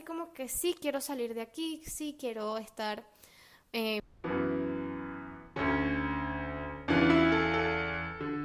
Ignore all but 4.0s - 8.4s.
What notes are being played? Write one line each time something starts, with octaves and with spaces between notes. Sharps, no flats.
F#2 E3 B3
D2 D3 C#4
E2 C#3 E3 D4
E4
A4
A4
D3